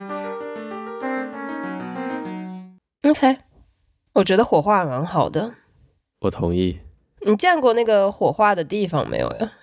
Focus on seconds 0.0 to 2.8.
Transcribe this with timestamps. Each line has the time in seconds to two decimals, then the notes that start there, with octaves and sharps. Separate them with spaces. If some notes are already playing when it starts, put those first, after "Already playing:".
Already playing: G3
0.09 D4 G4
0.24 A#4
0.41 D4
0.56 A3
0.71 G4
0.86 A#4
1.01 C4 D4
1.17 A3
1.33 A#3 C#4
1.49 D#4
1.63 F#3
1.80 B2
1.94 A#3 C4
2.10 D#4
2.25 F#3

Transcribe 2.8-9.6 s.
OK，我觉得火化蛮好的。我同意。你见过那个火化的地方没有呀？